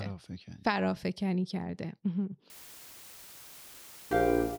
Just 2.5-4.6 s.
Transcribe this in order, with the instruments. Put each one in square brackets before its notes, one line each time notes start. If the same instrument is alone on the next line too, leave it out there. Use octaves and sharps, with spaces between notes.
[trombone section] A#1 [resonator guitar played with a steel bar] G4 F5